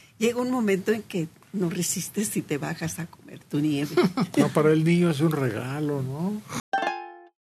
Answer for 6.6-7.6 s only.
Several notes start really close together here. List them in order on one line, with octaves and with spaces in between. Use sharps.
G5 A4 F4 G#5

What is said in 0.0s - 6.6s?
llega un momento en que no resistes y te bajas a comer tu nieve. No, para el niño es un regalo, ¿no?